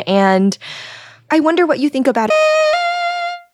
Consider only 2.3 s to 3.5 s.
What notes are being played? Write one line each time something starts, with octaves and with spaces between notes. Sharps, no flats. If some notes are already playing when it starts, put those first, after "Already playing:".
Already playing: D#5
F5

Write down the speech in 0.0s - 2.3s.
And I wonder what you think about